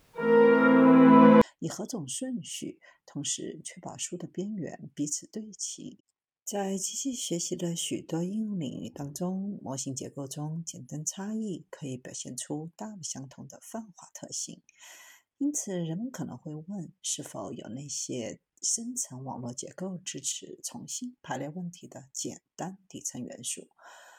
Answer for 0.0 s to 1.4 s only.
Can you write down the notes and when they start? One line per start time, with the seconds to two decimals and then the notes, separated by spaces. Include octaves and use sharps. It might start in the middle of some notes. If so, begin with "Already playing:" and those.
0.19 E3 A3 C4 A#4
0.84 B4